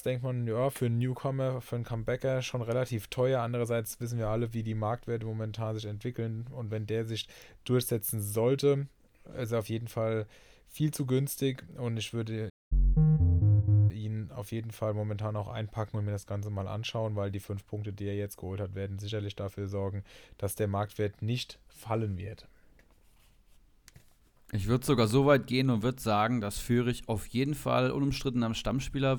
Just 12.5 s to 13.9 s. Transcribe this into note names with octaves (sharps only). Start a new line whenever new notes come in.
F#1
D#3
F2
G#2
G#2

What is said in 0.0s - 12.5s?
denkt man, ja, für einen Newcomer, für einen Comebacker schon relativ teuer. Andererseits wissen wir alle, wie die Marktwerte momentan sich entwickeln. Und wenn der sich durchsetzen sollte, ist er auf jeden Fall viel zu günstig und ich würde